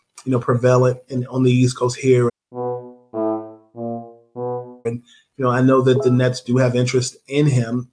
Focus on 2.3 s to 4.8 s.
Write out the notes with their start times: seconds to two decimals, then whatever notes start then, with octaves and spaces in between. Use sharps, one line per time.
2.53 B2
3.13 A2
3.75 A#2
4.35 B2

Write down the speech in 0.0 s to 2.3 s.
you know, prevalent in, on the East Coast here.